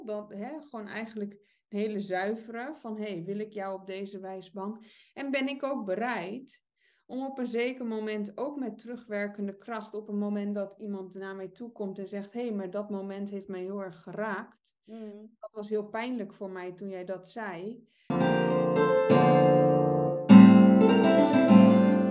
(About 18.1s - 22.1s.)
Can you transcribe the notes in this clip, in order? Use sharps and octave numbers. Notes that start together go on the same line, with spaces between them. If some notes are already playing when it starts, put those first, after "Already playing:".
Already playing: F2 D3 F3 A#3
G4 A#4
C5
A4 C5
E2 D3 F3 A#3
A2 G3 C4
A4
G4 A#4
C4 E4
D4
C4 E4
A2 G3 C4 D4 F4
D4 F4
D4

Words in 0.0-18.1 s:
Dat, hè, gewoon eigenlijk een hele zuivere van hey, wil ik jou op deze wijze behandelen? En ben ik ook bereid om op een zeker moment, ook met terugwerkende kracht, op een moment dat iemand naar mij toe komt en zegt: Hé, hey, maar dat moment heeft mij heel erg geraakt. Mm. Dat was heel pijnlijk voor mij toen jij dat zei.